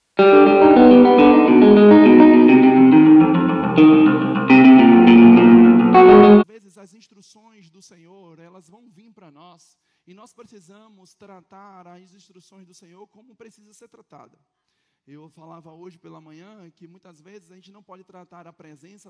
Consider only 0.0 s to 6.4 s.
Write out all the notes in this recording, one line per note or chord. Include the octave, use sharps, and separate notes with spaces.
G3
D3
G3
D#4
B3
G3
B3
D3
D#4
B2
G#3
G#3
D#4
B2
D#4
B2
C3
C3
F2
D#3
F2
F2
F2
F2
C2
D#3
C2
C2
C2
C2
C3
C3
A#2
B1
A#2
B1
A#2
B1
B1
B1
F#4
G#3
G#3